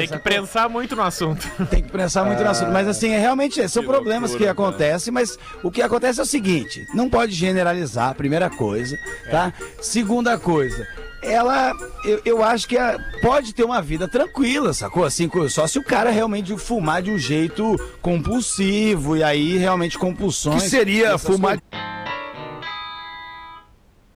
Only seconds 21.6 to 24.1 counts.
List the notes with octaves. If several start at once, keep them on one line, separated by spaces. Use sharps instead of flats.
G#2 F3 C4
D4 E4 A4 A#4 C#5 B5
B2 D3 D#3
E4 G#4